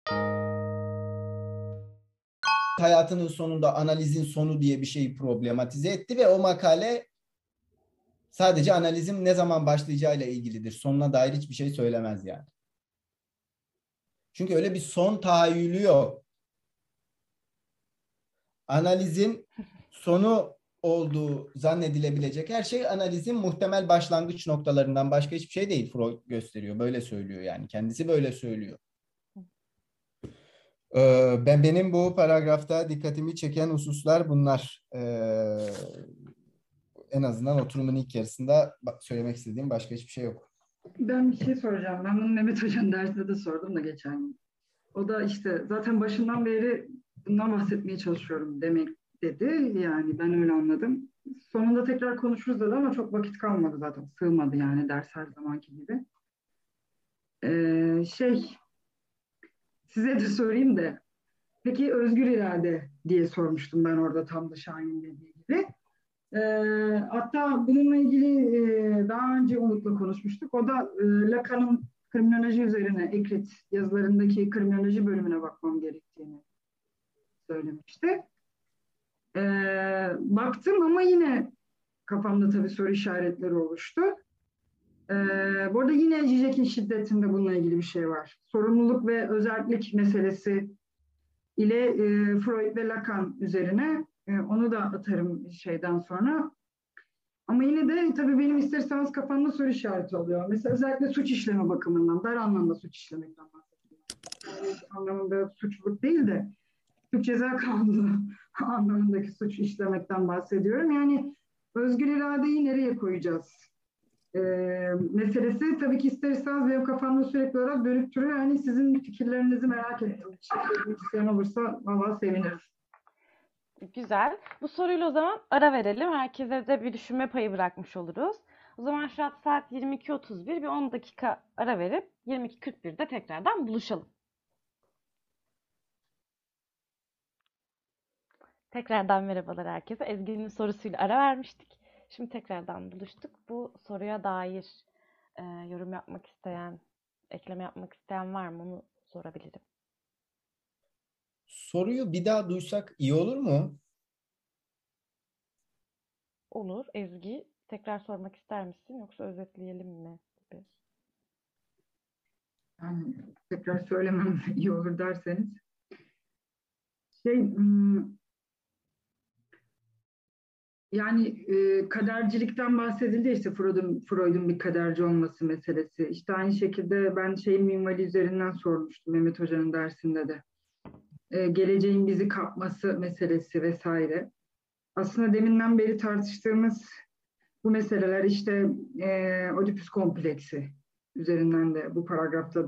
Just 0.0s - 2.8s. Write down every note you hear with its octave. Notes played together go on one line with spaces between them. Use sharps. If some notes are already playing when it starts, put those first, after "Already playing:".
G#2 A#4 D#5
A5 C#6 F#6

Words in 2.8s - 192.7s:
hayatının sonunda analizin sonu diye bir şeyi problematize etti ve o makale Sadece analizim ne zaman başlayacağıyla ilgilidir. Sonuna dair hiçbir şey söylemez yani. Çünkü öyle bir son tahayyülü yok. Analizin sonu olduğu zannedilebilecek her şey analizin muhtemel başlangıç noktalarından başka hiçbir şey değil. Freud gösteriyor. Böyle söylüyor yani. Kendisi böyle söylüyor. Ee, ben benim bu paragrafta dikkatimi çeken hususlar bunlar. Ee, en azından oturumun ilk yarısında söylemek istediğim başka hiçbir şey yok. Ben bir şey soracağım. Ben bunu Mehmet Hoca'nın dersinde de sordum da geçen gün. O da işte zaten başından beri bundan bahsetmeye çalışıyorum demek dedi. Yani ben öyle anladım. Sonunda tekrar konuşuruz dedi ama çok vakit kalmadı zaten. Sığmadı yani ders her zamanki gibi. Ee, şey size de sorayım da peki özgür irade diye sormuştum ben orada tam da Şahin dediği gibi. E, hatta bununla ilgili e, daha önce Umut'la konuşmuştuk. O da e, Lacan'ın kriminoloji üzerine Ekrit yazılarındaki kriminoloji bölümüne bakmam gerektiğini söylemişti. E, baktım ama yine kafamda tabii soru işaretleri oluştu. E, bu arada yine Zizek'in şiddetinde bununla ilgili bir şey var. Sorumluluk ve özellik meselesi ile e, Freud ve Lacan üzerine e, onu da atarım şeyden sonra. Ama yine de tabii benim isterseniz kafamda soru işareti oluyor. Mesela özellikle suç işleme bakımından, dar anlamda suç işlemekten bahsediyorum. Yani anlamında suçluluk değil de Türk Ceza Kanunu anlamındaki suç işlemekten bahsediyorum. Yani özgür iradeyi nereye koyacağız? Ee, meselesi tabii ki isterseniz benim kafamda sürekli olarak dönüp duruyor. Yani sizin fikirlerinizi merak ettim. Şey olursa valla sevinirim. Güzel. Bu soruyla o zaman ara verelim. Herkese de bir düşünme payı bırakmış oluruz. O zaman şu an saat 22.31. Bir 10 dakika ara verip 22.41'de tekrardan buluşalım. Tekrardan merhabalar herkese. Ezgi'nin sorusuyla ara vermiştik. Şimdi tekrardan buluştuk. Bu soruya dair e, yorum yapmak isteyen, ekleme yapmak isteyen var mı? Onu sorabilirim. Soruyu bir daha duysak iyi olur mu? Olur. Ezgi, tekrar sormak ister misin yoksa özetleyelim mi? Gibi. Yani tekrar söylemem iyi olur derseniz. Şey, hmm, yani e, kadercilikten bahsedildi işte Freud'un Freud'un bir kaderci olması meselesi. İşte aynı şekilde ben şey minvali üzerinden sormuştum Mehmet Hoca'nın dersinde de. E, geleceğin bizi kapması meselesi vesaire. Aslında deminden beri tartıştığımız bu meseleler işte e, Oedipus kompleksi üzerinden de bu paragrafta